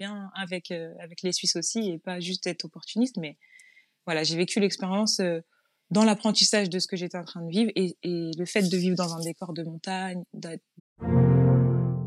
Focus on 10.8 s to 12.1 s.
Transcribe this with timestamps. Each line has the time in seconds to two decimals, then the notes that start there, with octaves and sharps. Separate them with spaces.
11.02 F2 C3 A#3